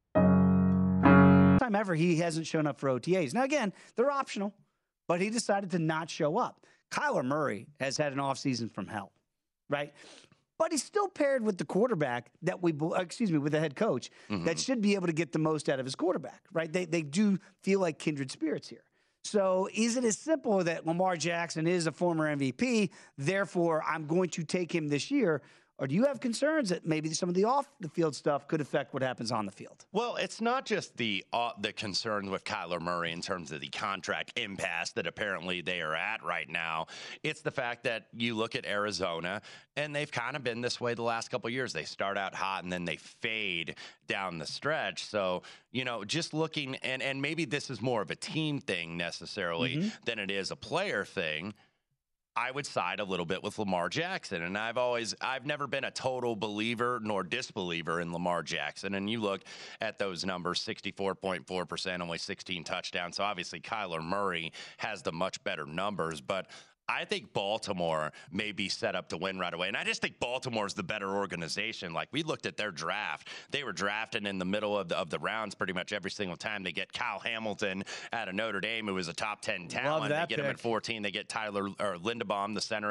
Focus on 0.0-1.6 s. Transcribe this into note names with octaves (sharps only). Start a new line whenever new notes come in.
F#2 C#3 D#5
F#2 C#3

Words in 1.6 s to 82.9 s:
time ever, he hasn't shown up for OTAs. Now, again, they're optional, but he decided to not show up. Kyler Murray has had an offseason from hell, right? But he's still paired with the quarterback that we, uh, excuse me, with the head coach that should be able to get the most out of his quarterback, right? They, they do feel like kindred spirits here. So is it as simple that Lamar Jackson is a former MVP, therefore I'm going to take him this year? Or do you have concerns that maybe some of the off the field stuff could affect what happens on the field? Well, it's not just the uh, the concerns with Kyler Murray in terms of the contract impasse that apparently they are at right now. It's the fact that you look at Arizona and they've kind of been this way the last couple of years. They start out hot and then they fade down the stretch. So, you know, just looking and and maybe this is more of a team thing necessarily than it is a player thing. I would side a little bit with Lamar Jackson. And I've always, I've never been a total believer nor disbeliever in Lamar Jackson. And you look at those numbers 64.4%, only 16 touchdowns. So obviously, Kyler Murray has the much better numbers. But I think Baltimore may be set up to win right away. And I just think Baltimore is the better organization. Like we looked at their draft. They were drafting in the middle of the of the rounds pretty much every single time. They get Kyle Hamilton out of Notre Dame, who was a top 10 talent. they get him at 14. They get Tyler or Linderbaum, the center